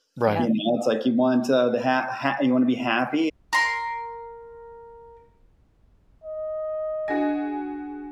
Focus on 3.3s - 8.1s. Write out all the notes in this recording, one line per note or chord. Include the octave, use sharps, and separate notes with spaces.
A#4 C6
D#5
D4 F#4 G#4 G#5 A#6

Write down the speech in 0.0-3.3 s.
Right. You know, it's like you want uh, the ha-, ha- you want to be happy.